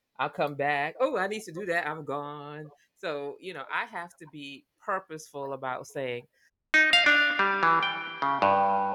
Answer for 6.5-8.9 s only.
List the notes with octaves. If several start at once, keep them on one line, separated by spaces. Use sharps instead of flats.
D#4
F5
D4
G3
E3
G5
C#3
G2